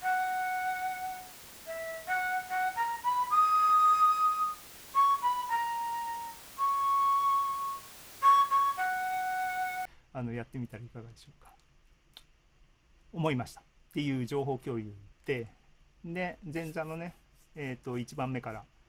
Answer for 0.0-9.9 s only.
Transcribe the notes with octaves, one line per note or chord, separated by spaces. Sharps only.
F#5
E5
F#5
F#5
A#5
B5
D#6
C#6
B5
A#5
C#6
C#6
C#6
F#5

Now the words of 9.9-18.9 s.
あのやってみたらいかがでしょうか。思いました。っていう情報共有でで前座のね えっ、ー、と1番目から